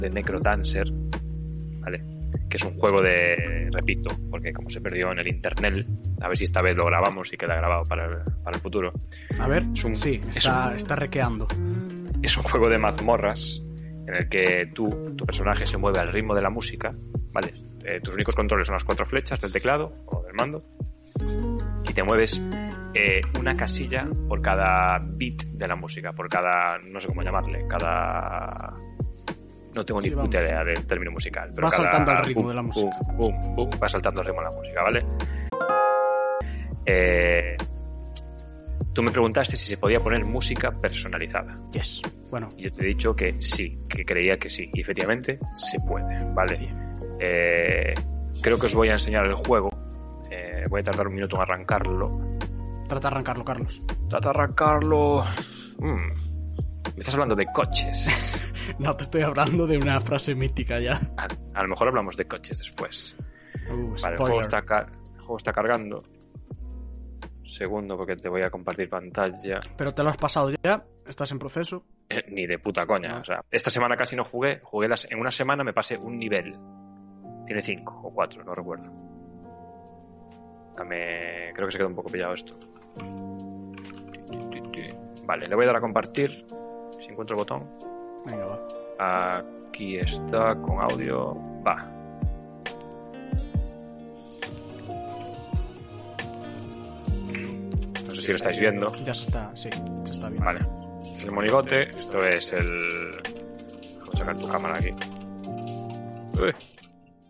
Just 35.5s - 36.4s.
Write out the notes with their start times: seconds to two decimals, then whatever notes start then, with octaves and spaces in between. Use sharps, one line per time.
35.52 C5
35.61 F5
35.69 G#4